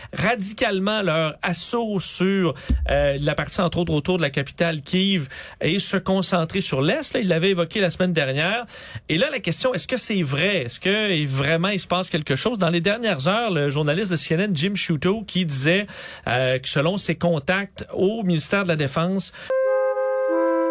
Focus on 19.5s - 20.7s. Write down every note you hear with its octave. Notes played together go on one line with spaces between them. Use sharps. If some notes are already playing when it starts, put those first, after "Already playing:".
Already playing: C5
G#4
C5
E4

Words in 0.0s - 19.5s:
radicalement leur assaut sur euh, la partie, entre autres, autour de la capitale Kiev et se concentrer sur l'Est. Là, Ils l'avaient évoqué la semaine dernière. Et là, la question, est-ce que c'est vrai? Est-ce que vraiment il se passe quelque chose? Dans les dernières heures, le journaliste de CNN, Jim Shuto, qui disait euh, que selon ses contacts au ministère de la Défense,